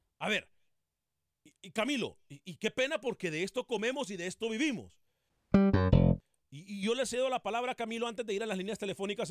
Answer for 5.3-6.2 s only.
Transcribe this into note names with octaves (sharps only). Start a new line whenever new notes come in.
G3
F#2
F1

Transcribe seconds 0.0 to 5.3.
A ver, y, y Camilo, y, y qué pena porque de esto comemos y de esto vivimos.